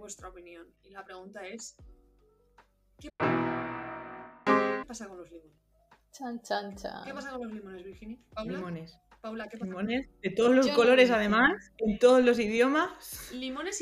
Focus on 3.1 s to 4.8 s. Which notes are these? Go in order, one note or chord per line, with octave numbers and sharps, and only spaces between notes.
A#1 B2 E3
G#3 C4 G4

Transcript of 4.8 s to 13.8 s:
pasa con los limones? Chan, chan, chan. ¿Qué pasa con los limones, Virginia? ¿Paula? Limones. Paula, ¿qué pasa? Limones de todos los Yo colores, lo además, en todos los idiomas, Limones